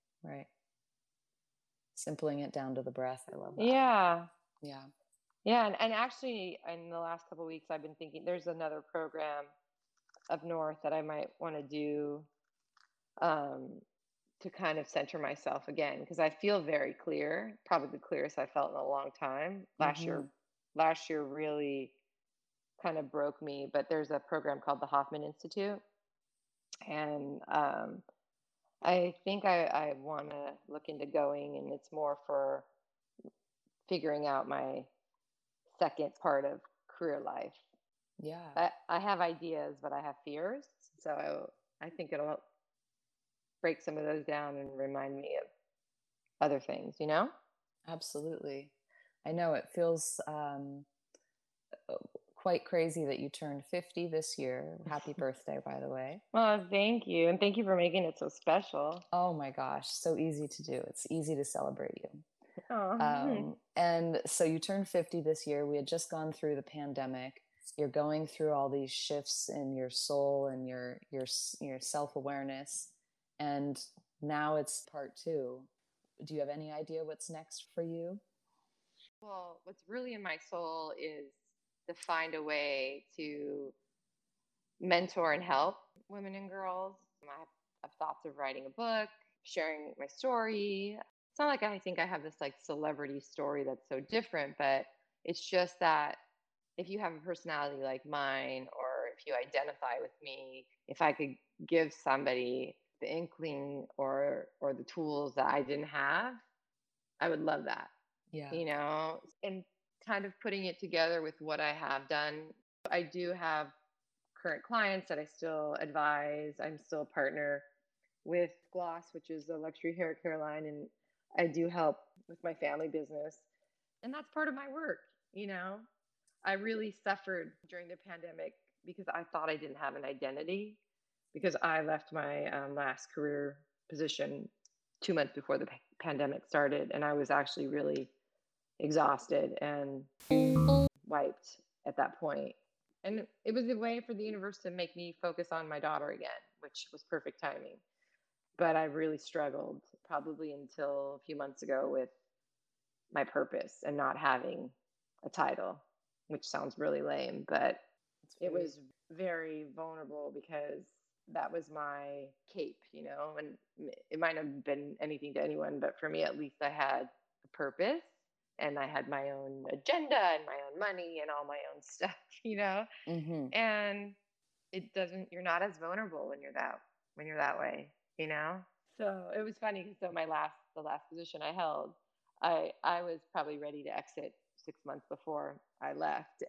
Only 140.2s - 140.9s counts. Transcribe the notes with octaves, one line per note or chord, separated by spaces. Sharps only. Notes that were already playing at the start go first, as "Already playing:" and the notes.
D#3 C4
D#2
C#4